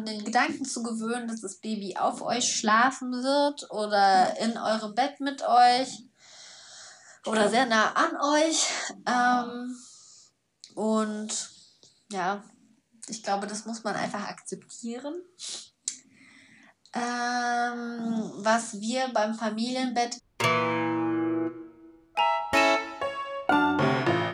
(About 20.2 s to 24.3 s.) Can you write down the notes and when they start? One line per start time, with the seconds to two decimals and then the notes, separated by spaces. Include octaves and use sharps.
20.40 A#2 E3
22.17 E5 G#5 A#5
22.53 C#4 E4 A4 A#6 D#7 E7
23.01 C#5
23.49 F#2 D4 F#5 A5 F6
23.79 D2 C3 C#5
24.06 A1 F4 F5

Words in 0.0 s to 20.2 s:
den Gedanken zu gewöhnen, dass das Baby auf euch schlafen wird oder in eurem Bett mit euch oder sehr nah an euch. Ähm, und ja, ich glaube, das muss man einfach akzeptieren. Ähm, was wir beim Familienbett